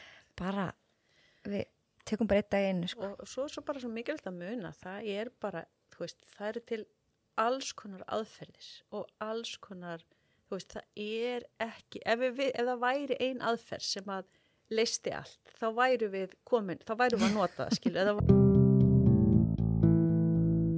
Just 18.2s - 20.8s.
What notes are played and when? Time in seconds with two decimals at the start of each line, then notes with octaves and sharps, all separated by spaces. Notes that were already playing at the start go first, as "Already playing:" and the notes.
Already playing: E1
18.29 C3 G3
18.55 C3
18.80 E1
19.06 A2
19.33 A1
19.58 A1
19.83 A2 E3
20.09 A2
20.35 A1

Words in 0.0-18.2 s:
bara, við tökum bara eitt dag einu sko. og svo er svo bara svo mikilvægt að muna það er bara, þú veist, það eru til alls konar aðferðis og alls konar, þú veist, það er ekki, ef, við, ef það væri ein aðferð sem að leisti allt, þá væru við komin, þá væru við að nota það, skilu, ef það